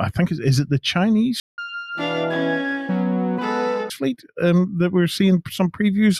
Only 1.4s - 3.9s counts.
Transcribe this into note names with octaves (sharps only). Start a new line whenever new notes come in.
F6
E2 B2 E3 D4 F5
C#4 G#6
F#3 B3
G#3 A4 B4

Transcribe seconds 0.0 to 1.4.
I think is, is it the Chinese